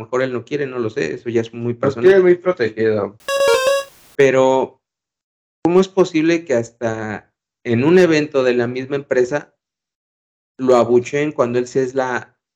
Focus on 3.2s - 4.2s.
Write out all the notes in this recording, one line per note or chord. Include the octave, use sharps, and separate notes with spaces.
C#5
C#5
A#4
C5
C#5